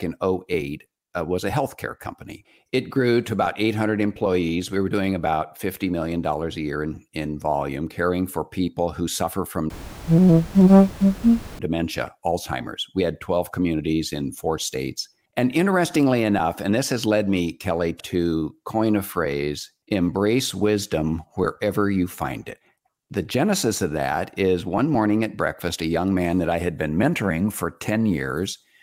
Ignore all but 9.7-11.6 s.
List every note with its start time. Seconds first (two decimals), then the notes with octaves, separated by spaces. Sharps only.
10.08 E3
10.18 F#3
10.29 E3
10.55 G3
10.61 F#3
10.68 G3
11.00 G3
11.24 A#3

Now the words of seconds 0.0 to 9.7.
in 08 uh, was a healthcare company. It grew to about 800 employees. We were doing about $50 million a year in, in volume, caring for people who suffer from